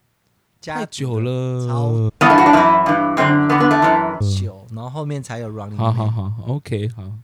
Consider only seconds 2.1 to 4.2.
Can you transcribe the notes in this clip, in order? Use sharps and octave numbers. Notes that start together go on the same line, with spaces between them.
G2 E3 B3
A3
F#4
D4
F#2 E3 E4
G2 E3
F#2 D3 C4
E2 D3 B3
B3
A3
F#2 E3